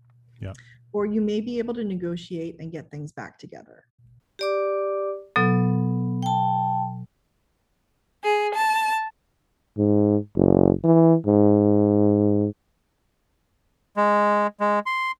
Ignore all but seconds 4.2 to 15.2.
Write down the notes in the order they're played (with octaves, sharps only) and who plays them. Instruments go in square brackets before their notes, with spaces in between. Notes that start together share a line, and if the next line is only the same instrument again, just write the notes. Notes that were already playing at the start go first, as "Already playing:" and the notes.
[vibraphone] G4 D5 D6
[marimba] B2 F#3 A4 [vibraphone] B3
[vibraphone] G5 A5
[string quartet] G#4
A5
[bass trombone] G#2
F#1
E3
G#2
[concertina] G#3
G#3
C6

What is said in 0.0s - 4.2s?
Yeah. Or you may be able to negotiate and get things back together.